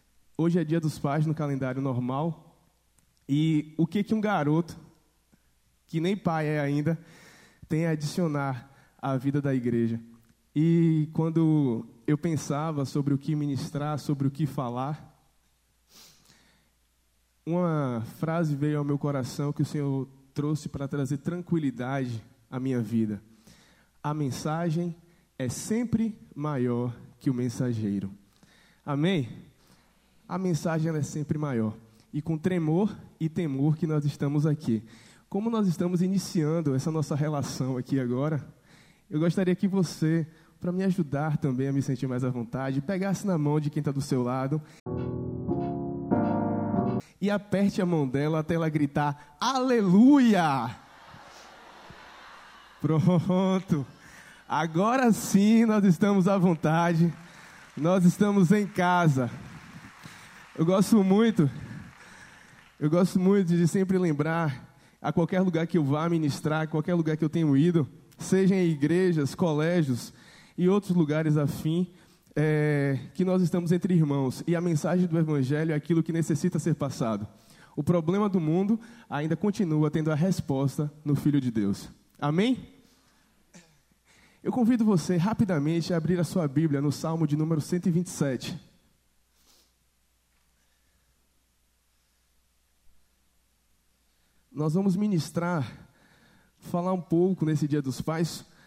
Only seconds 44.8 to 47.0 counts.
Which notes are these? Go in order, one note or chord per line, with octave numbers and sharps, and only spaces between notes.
F#1 E2 B2
C#2 C#3 F3
G#1 G#2 F3 A#3 D4
C#2 B2 G3 A#3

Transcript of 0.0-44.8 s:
hoje é dia dos pais no calendário normal. E o que que um garoto que nem pai é ainda tem a adicionar à vida da igreja? E quando eu pensava sobre o que ministrar, sobre o que falar, uma frase veio ao meu coração que o Senhor trouxe para trazer tranquilidade à minha vida. A mensagem é sempre maior que o mensageiro. Amém? A mensagem é sempre maior. E com tremor e temor que nós estamos aqui. Como nós estamos iniciando essa nossa relação aqui agora, eu gostaria que você, para me ajudar também a me sentir mais à vontade, pegasse na mão de quem está do seu lado